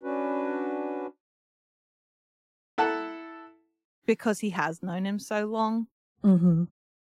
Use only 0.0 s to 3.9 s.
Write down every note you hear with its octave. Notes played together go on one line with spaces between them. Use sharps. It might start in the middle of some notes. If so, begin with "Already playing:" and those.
C#4 D4 F#4 B4
E4 A4 F#5 A5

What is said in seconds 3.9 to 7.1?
because he has known him so long, Mm-hmm.